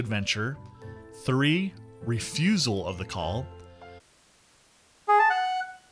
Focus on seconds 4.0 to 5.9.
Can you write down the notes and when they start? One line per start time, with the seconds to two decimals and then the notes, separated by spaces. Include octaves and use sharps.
5.08 G#4
5.19 A5
5.30 F#5